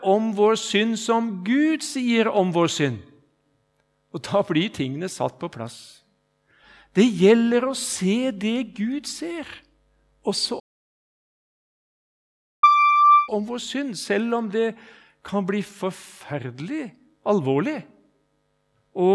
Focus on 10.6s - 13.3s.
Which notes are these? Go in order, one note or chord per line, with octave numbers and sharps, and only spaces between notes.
D6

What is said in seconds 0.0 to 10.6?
om vår synd som Gud sier om vår synd. Og da blir tingene satt på plass. Det gjelder å se det Gud ser, også